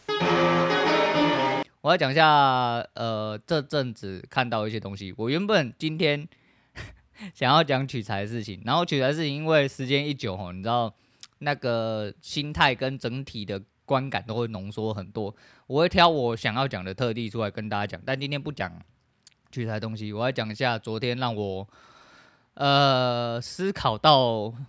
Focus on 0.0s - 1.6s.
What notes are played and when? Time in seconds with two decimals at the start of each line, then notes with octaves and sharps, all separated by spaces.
0.08 G#4
0.20 E2 A#2 F3
0.69 C#4 F#4 G#4
0.85 G3 A3 D#4
1.14 E2 D4
1.33 C3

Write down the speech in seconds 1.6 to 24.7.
我要讲一下，呃，这阵子看到一些东西。我原本今天想要讲取材的事情，然后取材的事情，因为时间一久吼，你知道那个心态跟整体的。观感都会浓缩很多，我会挑我想要讲的特例出来跟大家讲，但今天不讲取材东西，我要讲一下昨天让我呃思考到